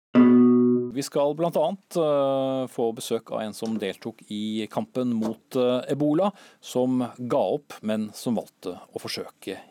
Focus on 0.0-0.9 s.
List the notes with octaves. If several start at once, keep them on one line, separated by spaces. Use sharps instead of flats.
B2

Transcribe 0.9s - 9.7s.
Vi skal bl.a. Eh, få besøk av en som deltok i kampen mot eh, ebola, som ga opp, men som valgte å forsøke